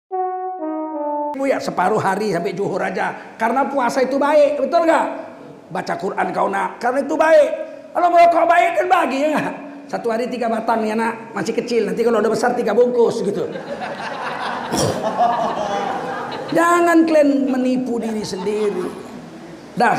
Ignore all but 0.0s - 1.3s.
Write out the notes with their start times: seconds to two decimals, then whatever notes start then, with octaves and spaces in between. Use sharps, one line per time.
0.12 F#4
0.60 D#4
0.93 D4